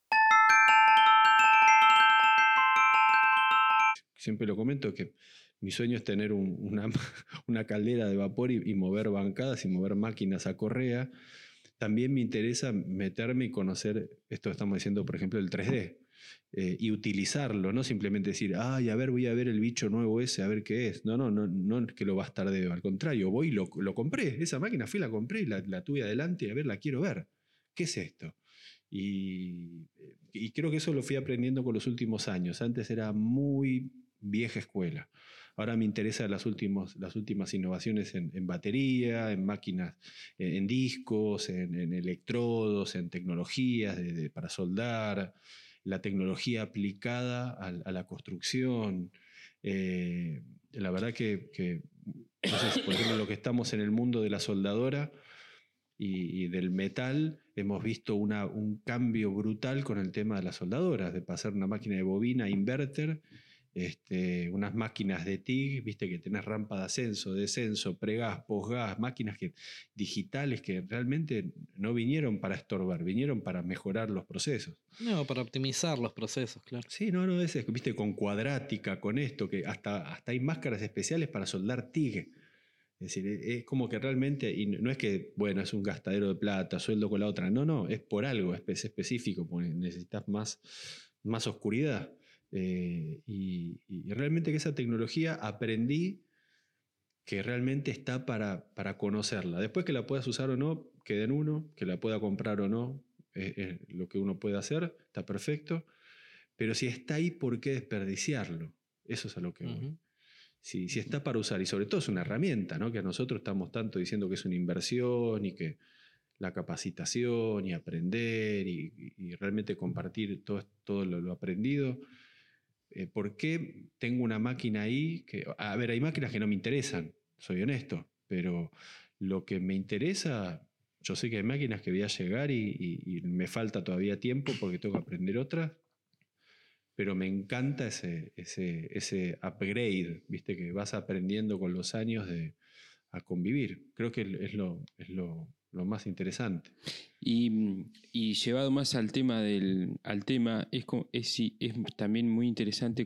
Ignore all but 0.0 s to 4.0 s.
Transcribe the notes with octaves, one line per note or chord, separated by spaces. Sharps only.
A5 A6
E6 C7
G6 D7
A5 F7
A5
G7
E6
G6 F7
A5 E7
D7
A5
C7
E6 G7
F7
G6 G7
F7
A5 E7
G6 C7
C6 C7
E6 D7
A5 F7
G6 E7
E7
C6 G7
E6 F7
A5
D7